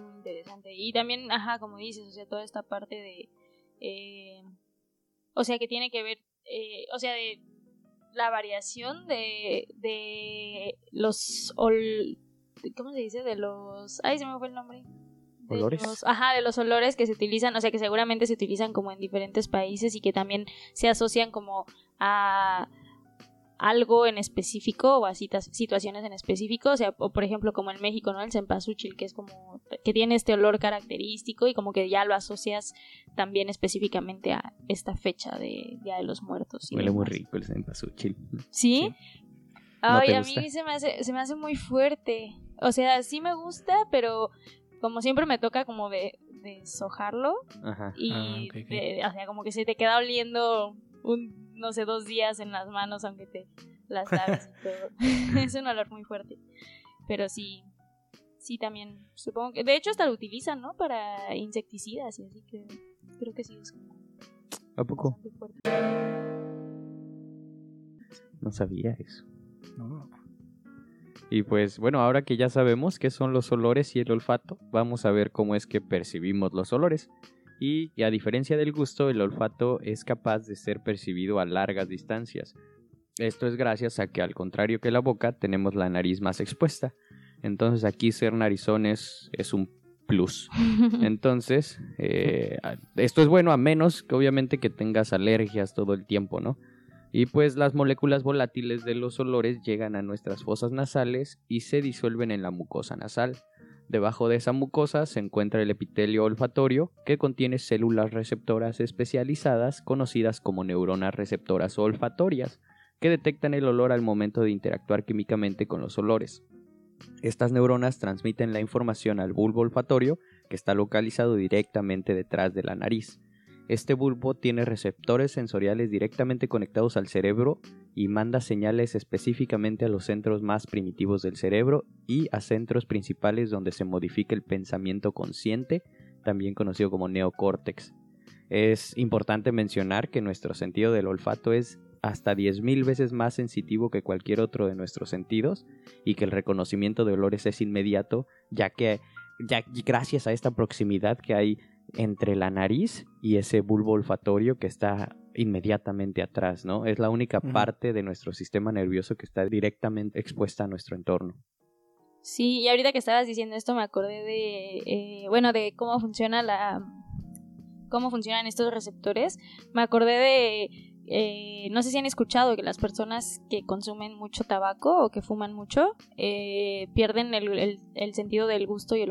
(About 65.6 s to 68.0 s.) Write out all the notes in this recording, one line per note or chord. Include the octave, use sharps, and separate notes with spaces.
D#3 A3 C4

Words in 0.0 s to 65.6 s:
interesante. Y también, ajá, como dices, o sea, toda esta parte de... Eh, o sea, que tiene que ver, o sea, de la variación de, de los... ¿Cómo se dice? De los... Ay, se me fue el nombre. ¿Olores? ajá, de los olores que se utilizan, o sea, que seguramente se utilizan como en diferentes países y que también se asocian como a algo en específico o a situaciones en específico, o sea, o por ejemplo como en México, ¿no? El cempasúchil, que es como que tiene este olor característico y como que ya lo asocias también específicamente a esta fecha de Día de los Muertos. Huele muy rico el cempasúchil. ¿Sí? Ay, a mí se me, hace, se me hace muy fuerte. O sea, sí me gusta, pero como siempre me toca como de, de sojarlo Ajá. y ah, o sea, como que se te queda oliendo un no sé, dos días en las manos, aunque te las laves y todo. es un olor muy fuerte. Pero sí, sí también, supongo que, de hecho hasta lo utilizan, ¿no? Para insecticidas y así que creo que sí es como... ¿A poco?